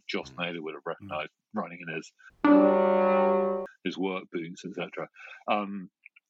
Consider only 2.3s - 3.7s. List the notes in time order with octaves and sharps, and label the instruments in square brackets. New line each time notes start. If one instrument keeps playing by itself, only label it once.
[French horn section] G2 F#3 G3 [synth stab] D4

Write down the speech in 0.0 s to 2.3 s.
of Joss Mm. Naylor would have recognized running in his